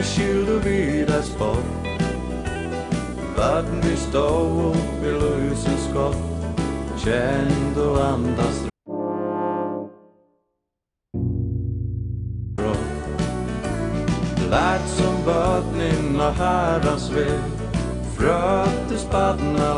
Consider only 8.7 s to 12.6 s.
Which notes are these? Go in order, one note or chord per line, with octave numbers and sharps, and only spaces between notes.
G#2 F3 D4
B1 F#2 A#2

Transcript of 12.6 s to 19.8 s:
rått. Lärt som vattnen och herrans väg Fröt i spadna